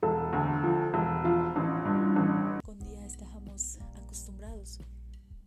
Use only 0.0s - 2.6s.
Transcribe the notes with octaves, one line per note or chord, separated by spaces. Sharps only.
E1 A4
D2
F3
E1
F3 F4
A1
G2
A1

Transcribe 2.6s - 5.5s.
con día estábamos acostumbrados.